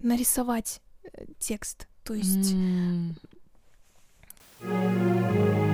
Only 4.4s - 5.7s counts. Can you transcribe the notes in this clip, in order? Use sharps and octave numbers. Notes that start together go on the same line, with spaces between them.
A#2 F#3 G#4
A#2 F#3 F4
G#2 D#3 F#3 G#4